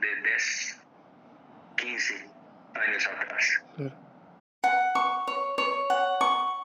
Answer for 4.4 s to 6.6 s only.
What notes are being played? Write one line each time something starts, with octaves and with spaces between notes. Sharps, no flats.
F#5
C#6
C#5
C#5
F#5
C#6